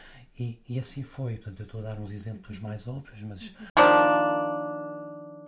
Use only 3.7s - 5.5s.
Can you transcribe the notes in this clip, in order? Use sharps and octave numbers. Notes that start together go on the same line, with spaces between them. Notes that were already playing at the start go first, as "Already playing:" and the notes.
D#3 F3 A#3 D4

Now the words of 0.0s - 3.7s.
E, e assim foi. Portanto, eu estou a dar uns exemplos mais óbvios, mas uhum.